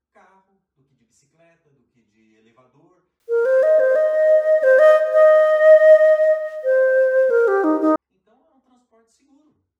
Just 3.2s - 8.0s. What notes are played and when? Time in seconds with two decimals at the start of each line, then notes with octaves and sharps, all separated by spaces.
3.29 A#4
3.45 C5
3.63 D#5
3.80 C5
3.96 D#5
4.63 C5
4.79 D#5
5.13 D#5
6.64 C5
7.30 A#4
7.48 G4
7.64 D#4
7.81 D#4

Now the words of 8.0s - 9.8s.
Então é um transporte seguro,